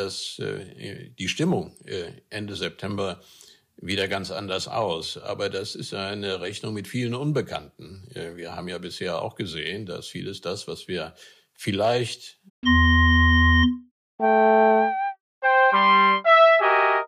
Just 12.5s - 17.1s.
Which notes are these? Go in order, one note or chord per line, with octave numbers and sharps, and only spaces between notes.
E2 C6 A#6
A3 G5
C5 G5
G3 C6
E5
F#4 G4 A#4 D#5 E5 G#5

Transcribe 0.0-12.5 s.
das äh, die Stimmung äh, Ende September wieder ganz anders aus. Aber das ist eine Rechnung mit vielen Unbekannten. Wir haben ja bisher auch gesehen, dass vieles das, was wir vielleicht